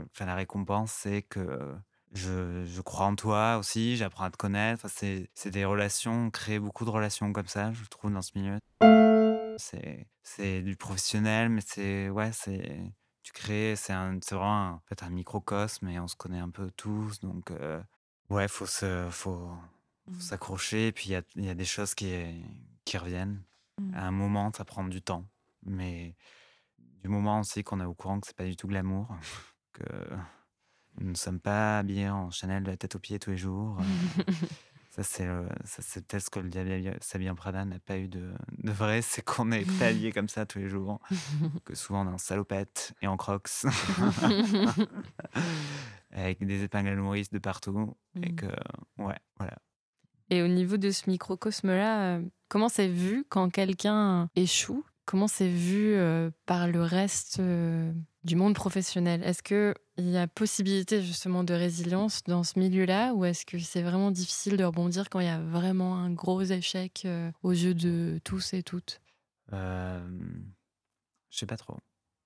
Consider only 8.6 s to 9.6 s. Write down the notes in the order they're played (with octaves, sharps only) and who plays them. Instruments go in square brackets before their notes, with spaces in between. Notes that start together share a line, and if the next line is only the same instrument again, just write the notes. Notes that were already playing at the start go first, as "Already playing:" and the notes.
[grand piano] A3 F5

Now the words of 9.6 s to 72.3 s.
C'est, c'est du professionnel, mais c'est, ouais, c'est, tu crées, c'est, vraiment un, en fait, un microcosme et on se connaît un peu tous. Donc, euh, ouais, faut se, faut, faut s'accrocher. Et puis, il y y a des choses qui, qui reviennent. À un moment, ça prend du temps. Mais du moment aussi qu'on est au courant que c'est pas du tout glamour, que nous ne sommes pas habillés en Chanel de la tête aux pieds tous les jours. Euh, ça, c'est peut-être ce que le diable s'habille en Prada n'a pas eu de, de vrai, c'est qu'on est habillé comme ça tous les jours. que souvent on est en salopette et en crocs, avec des épingles à nourrice de partout. Et Mhm. que, ouais, voilà. Et au niveau de ce microcosme-là, euh, comment c'est vu quand quelqu'un échoue? Comment c'est vu euh, par le reste du monde professionnel Est-ce qu'il y a possibilité justement de résilience dans ce milieu-là ou est-ce que c'est vraiment difficile de rebondir quand il y a vraiment un gros échec euh, aux yeux de tous et toutes? Euh, je sais pas trop.